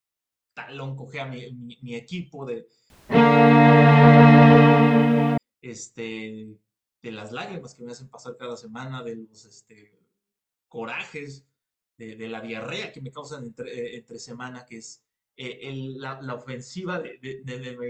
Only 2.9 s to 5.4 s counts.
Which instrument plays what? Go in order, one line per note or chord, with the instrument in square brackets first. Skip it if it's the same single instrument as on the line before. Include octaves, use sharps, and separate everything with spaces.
[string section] D3 A#3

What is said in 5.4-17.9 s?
este, de las lágrimas que me hacen pasar cada semana, de los este, corajes de, la diarrea que me causan entre, eh, semana, que es eh, la, ofensiva de,